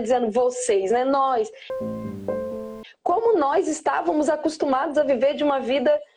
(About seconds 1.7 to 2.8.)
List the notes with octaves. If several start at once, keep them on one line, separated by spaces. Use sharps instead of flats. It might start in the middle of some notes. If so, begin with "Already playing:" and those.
Already playing: C5
A1
G2
A3 C5
A3